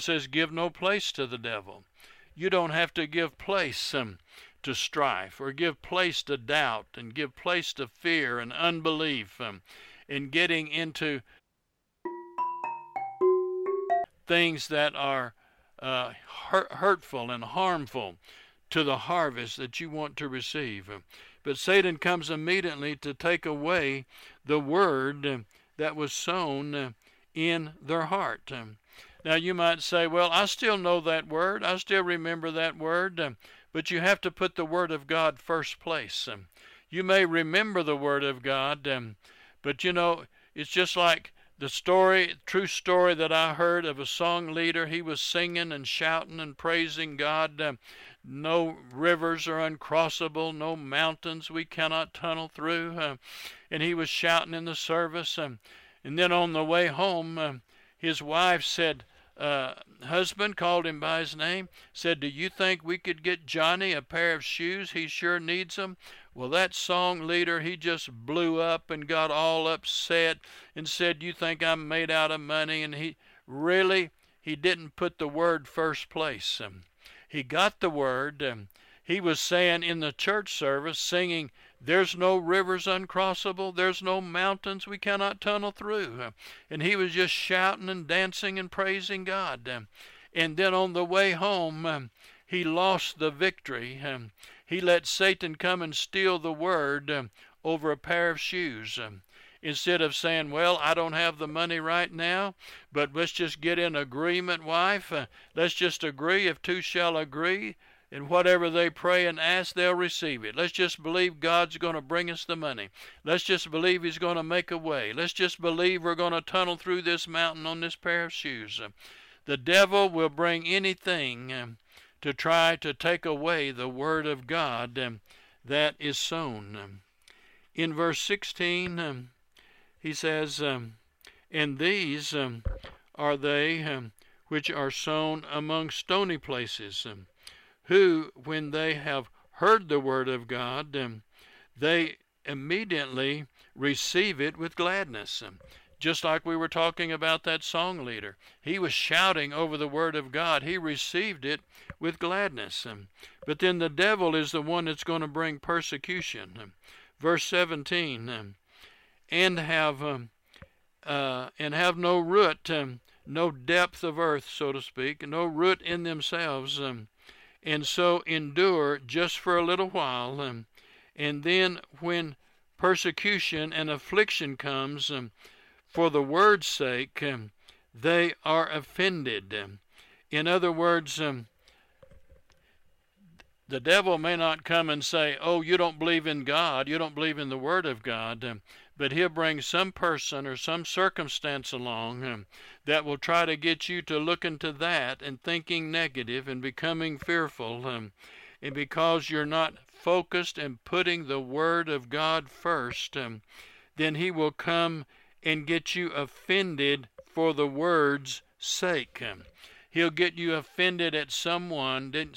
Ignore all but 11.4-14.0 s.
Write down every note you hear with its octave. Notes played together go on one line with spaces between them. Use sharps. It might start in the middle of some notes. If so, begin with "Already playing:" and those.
F4
B5
A#5
G5
F#4
G4
F5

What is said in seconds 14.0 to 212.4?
things that are uh, hurt, hurtful and harmful to the harvest that you want to receive. But Satan comes immediately to take away the word that was sown in their heart. Now you might say, well, I still know that word. I still remember that word. But you have to put the word of God first place. You may remember the Word of God, um, but you know, it's just like the story, true story that I heard of a song leader. He was singing and shouting and praising God. Um, no rivers are uncrossable, no mountains we cannot tunnel through. Uh, and he was shouting in the service. Um, and then on the way home, uh, his wife said, uh, husband called him by his name, said, Do you think we could get Johnny a pair of shoes? He sure needs them. Well, that song leader, he just blew up and got all upset and said, You think I'm made out of money? And he really, he didn't put the word first place. Um, he got the word. Um, he was saying in the church service, singing, There's no rivers uncrossable, there's no mountains we cannot tunnel through. And he was just shouting and dancing and praising God. And then on the way home, he lost the victory. He let Satan come and steal the word over a pair of shoes instead of saying, Well, I don't have the money right now, but let's just get in agreement, wife. Let's just agree. If two shall agree, and whatever they pray and ask, they'll receive it. Let's just believe God's going to bring us the money. Let's just believe He's going to make a way. Let's just believe we're going to tunnel through this mountain on this pair of shoes. The devil will bring anything um, to try to take away the Word of God um, that is sown. In verse 16, um, he says, um, And these um, are they which are sown among stony places who, when they have heard the word of God, um, they immediately receive it with gladness. Um, just like we were talking about that song leader. He was shouting over the Word of God. He received it with gladness. Um, but then the devil is the one that's going to bring persecution. Verse 17, um, and have uh, and have no root, no depth of earth, so to speak, no root in themselves, um, and so endure just for a little while, um, and then when persecution and affliction comes um, for the word's sake, um, they are offended. In other words, um, the devil may not come and say, Oh, you don't believe in God, you don't believe in the Word of God, um, but he'll bring some person or some circumstance along um, that will try to get you to look into that and thinking negative and becoming fearful. Um, and because you're not focused and putting the Word of God first, then he will come and get you offended for the Word's sake. Um, He'll get you offended at someone. Didn't